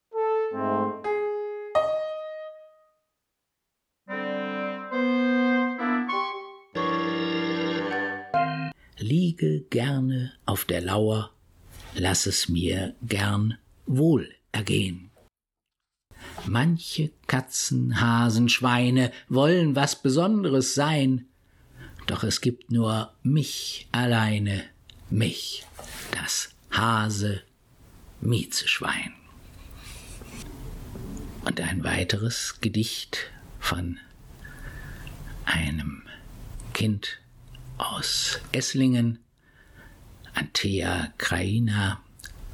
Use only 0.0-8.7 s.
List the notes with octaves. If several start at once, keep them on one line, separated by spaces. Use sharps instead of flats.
A4
G#2 A3 C4
G#4
D#5
D3 G3 C4
B3 C5
A#3 B3 D4 E4
G4 C6 C#6
G2 F3 E4 A#4 C#5 C#6
F#5 A6
D#3 C4 F5